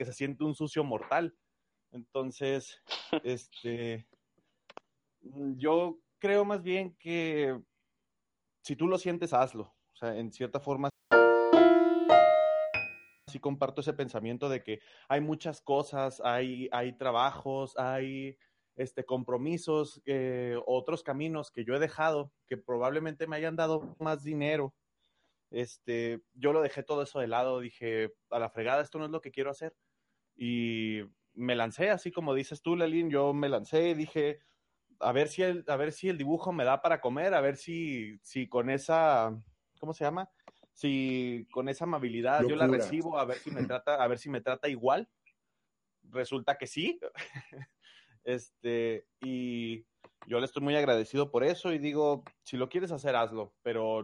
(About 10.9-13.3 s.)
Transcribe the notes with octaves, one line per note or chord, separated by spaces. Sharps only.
F4 A#4 D5 F6
E4 F4
D#5 F5
D#7